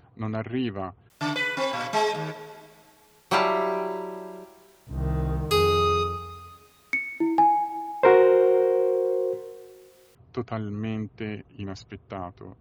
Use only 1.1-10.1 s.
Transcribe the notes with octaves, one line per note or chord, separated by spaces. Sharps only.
C#3
B4
C4
A#2
G#3
D#2
F#3 G3 E4 G4 F5 A5
C2 D#3
F2 G#4 D#6
C#7
E4
G#5
F#4 A#4 C5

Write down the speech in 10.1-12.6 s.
totalmente inaspettato.